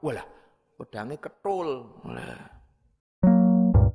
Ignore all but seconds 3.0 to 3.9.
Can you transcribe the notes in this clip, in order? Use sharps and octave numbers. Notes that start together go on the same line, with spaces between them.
F#3 A#3
C#2 G2 A#2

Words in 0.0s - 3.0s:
Walah, pedangnya ketul. Lah.